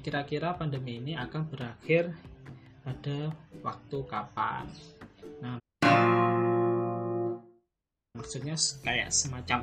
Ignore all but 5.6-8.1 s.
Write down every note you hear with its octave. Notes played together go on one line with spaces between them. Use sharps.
A#2 F3 F#3 F4